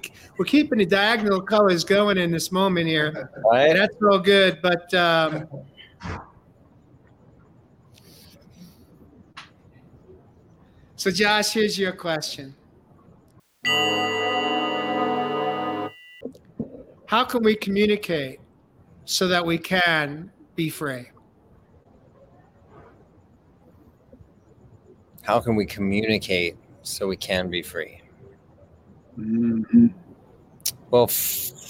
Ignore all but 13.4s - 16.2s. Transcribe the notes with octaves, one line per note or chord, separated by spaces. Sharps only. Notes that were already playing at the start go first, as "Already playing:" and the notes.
G#2 D3 B3 B6 F7 F#7